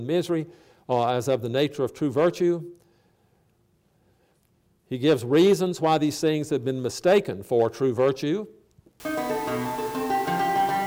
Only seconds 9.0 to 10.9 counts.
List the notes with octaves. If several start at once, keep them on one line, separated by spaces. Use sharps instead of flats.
D#4
B3
A4
B2
A5
A4
C4
G4
F3
G4
G3
G3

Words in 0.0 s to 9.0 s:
misery, uh, as of the nature of true virtue. He gives reasons why these things have been mistaken for true virtue.